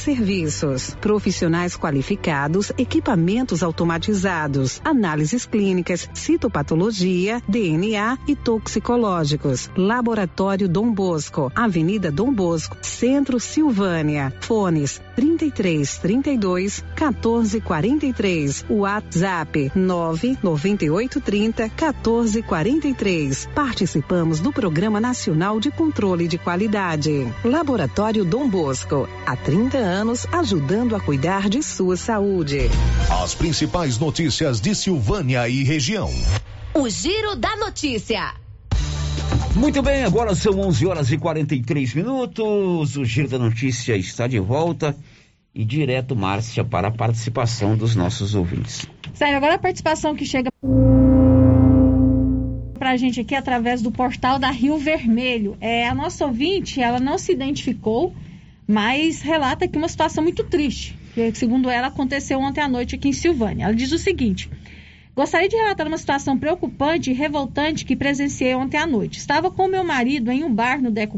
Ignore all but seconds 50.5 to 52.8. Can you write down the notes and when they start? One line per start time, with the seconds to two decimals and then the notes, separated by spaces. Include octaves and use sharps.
50.64 A#1 F2 C3 C4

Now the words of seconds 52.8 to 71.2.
pra gente aqui através do portal da Rio Vermelho. É, a nossa ouvinte, ela não se identificou, mas relata aqui uma situação muito triste, que segundo ela aconteceu ontem à noite aqui em Silvânia. Ela diz o seguinte: Gostaria de relatar uma situação preocupante e revoltante que presenciei ontem à noite. Estava com meu marido em um bar no Deco